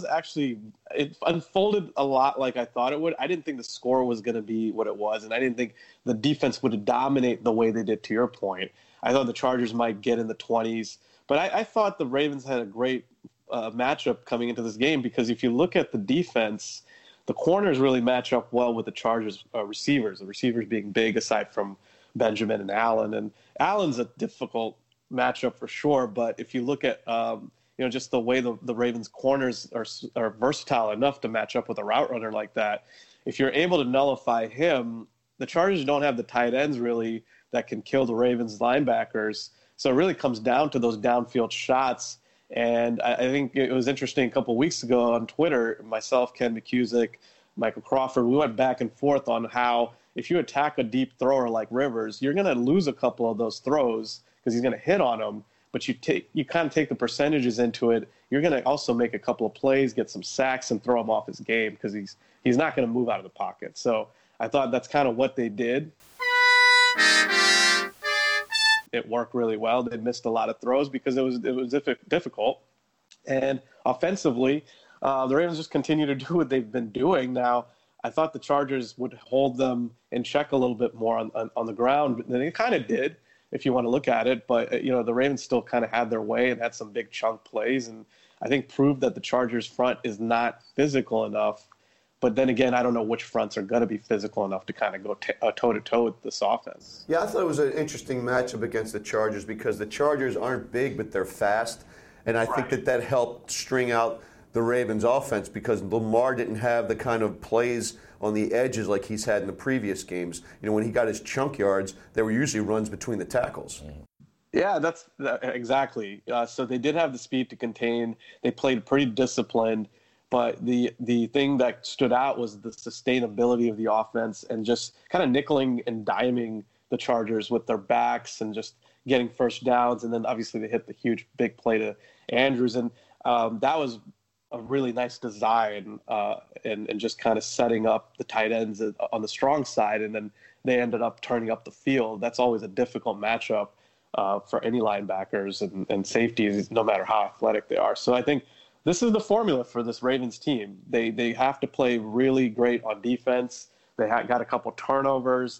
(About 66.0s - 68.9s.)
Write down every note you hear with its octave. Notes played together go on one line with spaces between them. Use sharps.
B4 B5
G3 A#3 C4 D#4 A4 D#5
G3 A3 C4 F4 G4
G#4 D5
A5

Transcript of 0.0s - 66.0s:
actually it unfolded a lot like I thought it would. I didn't think the score was going to be what it was, and I didn't think the defense would dominate the way they did. To your point, I thought the Chargers might get in the twenties, but I, I, thought the Ravens had a great uh, matchup coming into this game because if you look at the defense, the corners really match up well with the Chargers uh, receivers. The receivers being big, aside from Benjamin and Allen, and Allen's a difficult matchup for sure. But if you look at um, you know just the way the, the Ravens corners are are versatile enough to match up with a route runner like that, if you're able to nullify him, the Chargers don't have the tight ends really that can kill the Ravens linebackers. So it really comes down to those downfield shots. And I, I think it was interesting a couple weeks ago on Twitter. Myself, Ken McKusick, Michael Crawford, we went back and forth on how if you attack a deep thrower like Rivers, you're going to lose a couple of those throws because he's going to hit on them. But you take you kind of take the percentages into it. You're going to also make a couple of plays, get some sacks, and throw him off his game because he's he's not going to move out of the pocket. So I thought that's kind of what they did.